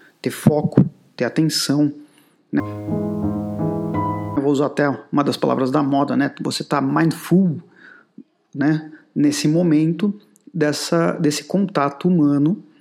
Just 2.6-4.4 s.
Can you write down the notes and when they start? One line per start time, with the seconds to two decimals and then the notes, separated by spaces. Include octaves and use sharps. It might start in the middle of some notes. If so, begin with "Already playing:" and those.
Already playing: G#2 C6
2.87 E3 G#3
3.22 G#2
3.59 E3 G#3
3.94 G#2 B5